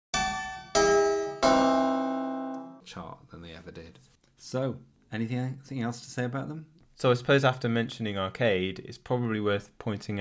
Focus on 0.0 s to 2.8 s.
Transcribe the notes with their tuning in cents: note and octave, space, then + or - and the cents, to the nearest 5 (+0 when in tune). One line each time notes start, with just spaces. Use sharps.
F#5 +45 A5 +0 D6 -30
E4 -30 G#4 -45 D#5 +0
E3 +0 C4 +20 D#4 +0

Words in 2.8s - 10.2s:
chart than they ever did. So, anything, anything else to say about them? So I suppose after mentioning Arcade, it's probably worth pointing